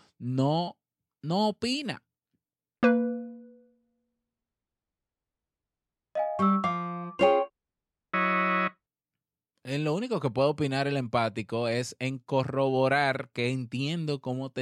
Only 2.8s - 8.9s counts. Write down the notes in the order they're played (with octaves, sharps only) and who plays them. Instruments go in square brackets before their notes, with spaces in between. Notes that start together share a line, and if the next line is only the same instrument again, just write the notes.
[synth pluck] A#3 B4
[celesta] D#5 F5 G#5
[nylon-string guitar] G3 G4 [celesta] C#6 E6
[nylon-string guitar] F3 [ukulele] F5 [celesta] D6
[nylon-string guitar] C#4 F4 G#4 [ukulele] C5 C#5 G5 [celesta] F7
[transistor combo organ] F#3 E4 C#5 D#5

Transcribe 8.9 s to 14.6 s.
En lo único que puede opinar el empático es en corroborar que entiendo cómo te